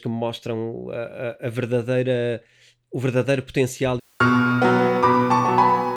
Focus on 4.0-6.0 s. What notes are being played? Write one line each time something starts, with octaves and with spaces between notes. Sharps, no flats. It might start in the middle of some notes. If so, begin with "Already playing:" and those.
B2 C#6 F6
F#3 B3
B2 B5 D6
A5 C#6
F#3 B3
G#5 B5